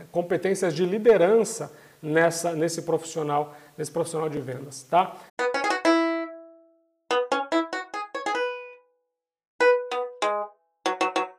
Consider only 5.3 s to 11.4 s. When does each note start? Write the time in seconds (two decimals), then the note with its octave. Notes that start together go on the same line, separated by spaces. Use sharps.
5.39 B3
5.54 C#4
5.64 G#4
5.70 F#4
5.85 E4
7.11 B3
7.32 C#4
7.52 E4
7.73 F#4
7.94 G#4
8.15 C#5
8.26 G#4
8.35 B4
9.60 B4
9.91 B3
10.22 G#3
10.86 F#3
11.01 F#3
11.16 F#3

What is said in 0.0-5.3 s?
competências de liderança nessa nesse profissional nesse profissional de vendas, tá?